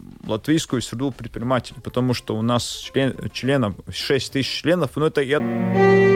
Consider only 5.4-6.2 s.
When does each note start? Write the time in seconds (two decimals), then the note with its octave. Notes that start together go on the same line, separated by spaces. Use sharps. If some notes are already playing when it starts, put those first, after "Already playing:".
Already playing: A#2 F#3
5.74 G4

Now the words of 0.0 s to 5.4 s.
латвийскую среду предпринимателей, потому что у нас член, членов, 6 тысяч членов, ну, это я